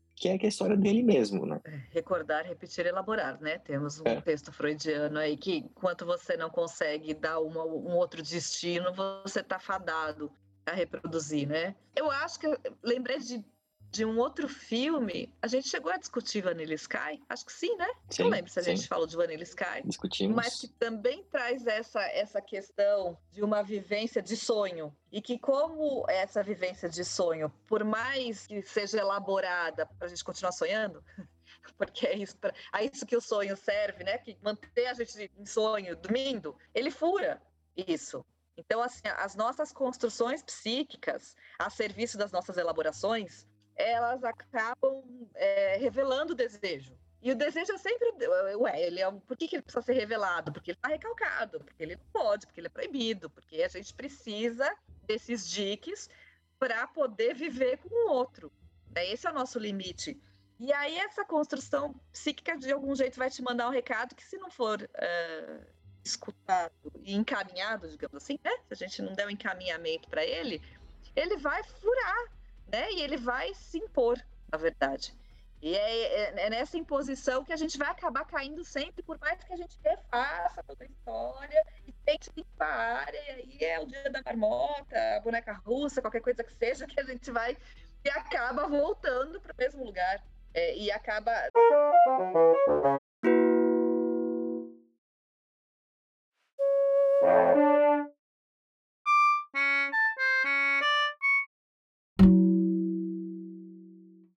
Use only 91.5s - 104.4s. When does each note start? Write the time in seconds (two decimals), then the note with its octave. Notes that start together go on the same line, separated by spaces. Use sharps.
91.55 A#4
91.70 D4
91.91 F5
92.05 C4
92.18 F#3
92.34 E3
92.53 C#5
92.67 D2
92.82 C#3
93.23 A#3 E4 F#4 B4
96.59 C#5
97.23 F2 A2
97.55 D4
99.06 D6
99.55 C#4
99.93 A5
100.18 C5
100.45 C#4
100.81 D5
101.23 C#6
102.19 F#3 E4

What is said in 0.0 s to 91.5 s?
que é, que é a história dele mesmo, né? É, recordar, repetir, elaborar, né? Temos um é. texto freudiano aí que, enquanto você não consegue dar uma, um outro destino, você está fadado a reproduzir, né? Eu acho que eu lembrei de de um outro filme. A gente chegou a discutir Vanilla Sky? Acho que sim, né? Sim, Não lembro se a sim. gente falou de Vanilla Sky. Discutimos. Mas que também traz essa, essa questão de uma vivência de sonho. E que, como essa vivência de sonho, por mais que seja elaborada para a gente continuar sonhando, porque é isso, pra, é isso que o sonho serve, né? Que manter a gente em sonho, dormindo, ele fura isso. Então, assim, as nossas construções psíquicas, a serviço das nossas elaborações, elas acabam é, revelando o desejo. E o desejo é sempre. Ué, ele é, por que, que ele precisa ser revelado? Porque ele está recalcado, porque ele não pode, porque ele é proibido, porque a gente precisa desses diques para poder viver com o outro. Né? Esse é o nosso limite. E aí, essa construção psíquica, de algum jeito, vai te mandar um recado que, se não for uh, escutado e encaminhado, digamos assim, né? Se a gente não der um encaminhamento para ele, ele vai furar né? E ele vai se impor, na verdade. E é, é, é, nessa imposição que a gente vai acabar caindo sempre, por mais que a gente refaça toda a história e tente limpar a área, e aí é o dia da marmota, a boneca russa, qualquer coisa que seja, que a gente vai e acaba voltando para o mesmo lugar é, e acaba